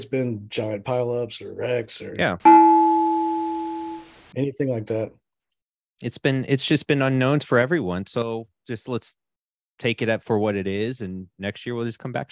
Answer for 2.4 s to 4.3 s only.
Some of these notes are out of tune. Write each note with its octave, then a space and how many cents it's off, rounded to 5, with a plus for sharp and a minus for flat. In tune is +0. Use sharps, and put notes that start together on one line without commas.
E4 +0 A5 -45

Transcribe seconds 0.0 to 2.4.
been giant pileups or wrecks or yeah.